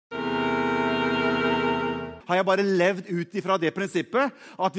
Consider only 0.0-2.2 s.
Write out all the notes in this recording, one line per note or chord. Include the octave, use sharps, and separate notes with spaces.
E2 C3 A3 A#4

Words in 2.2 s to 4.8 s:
har jeg bare levd ut ifra det prinsippet at